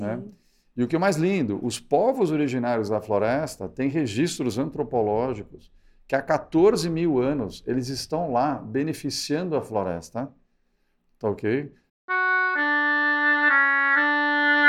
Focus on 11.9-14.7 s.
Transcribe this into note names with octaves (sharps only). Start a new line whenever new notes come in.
F#4
D4
C#4
D4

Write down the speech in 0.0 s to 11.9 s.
né? E o que é mais lindo, os povos originários da floresta têm registros antropológicos que há 14 mil anos eles estão lá beneficiando a floresta, tá ok?